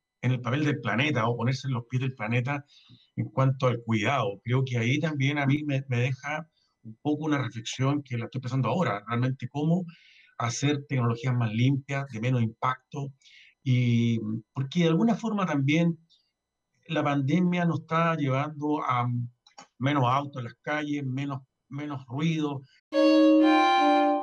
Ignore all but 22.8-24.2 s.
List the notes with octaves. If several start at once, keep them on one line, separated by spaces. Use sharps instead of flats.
D#4 C#5
F4 G5
D4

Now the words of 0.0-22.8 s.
en el papel del planeta o ponerse en los pies del planeta en cuanto al cuidado. Creo que ahí también a mí me, deja un poco una reflexión que la estoy pensando ahora, realmente cómo hacer tecnologías más limpias, de menos impacto, y porque de alguna forma también la pandemia nos está llevando a menos autos en las calles, menos, menos ruido.